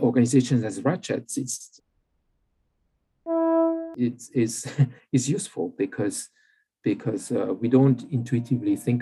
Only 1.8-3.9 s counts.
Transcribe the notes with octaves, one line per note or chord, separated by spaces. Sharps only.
E4